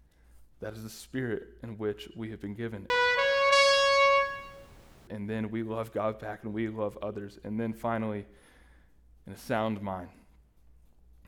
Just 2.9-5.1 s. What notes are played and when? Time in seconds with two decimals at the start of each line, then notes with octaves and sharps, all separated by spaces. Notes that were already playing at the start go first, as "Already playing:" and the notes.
Already playing: B4
3.17 C#5
3.51 C#5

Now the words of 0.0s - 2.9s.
That is the spirit in which we have been given.